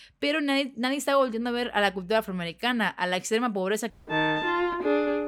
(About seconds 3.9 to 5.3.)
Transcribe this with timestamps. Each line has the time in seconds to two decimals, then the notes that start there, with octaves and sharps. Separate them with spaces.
4.08 D#3 A5
4.45 F4
4.83 D4 G#4